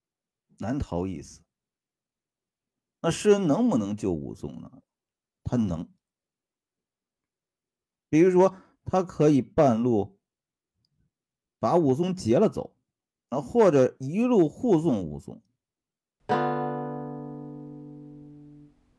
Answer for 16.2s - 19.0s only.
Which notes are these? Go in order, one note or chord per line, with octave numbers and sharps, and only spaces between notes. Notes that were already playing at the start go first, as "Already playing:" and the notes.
D3 B3 F4